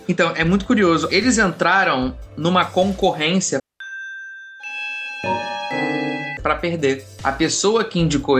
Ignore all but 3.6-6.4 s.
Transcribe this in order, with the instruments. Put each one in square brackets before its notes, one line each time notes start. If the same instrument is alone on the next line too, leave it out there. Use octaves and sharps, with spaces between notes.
[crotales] G6
[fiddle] G#5 [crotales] E7
[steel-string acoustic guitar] D5 A#5 [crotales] D#7
[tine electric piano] D3 D#3 C4 [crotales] B6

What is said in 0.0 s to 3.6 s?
Então, é muito curioso. Eles entraram numa concorrência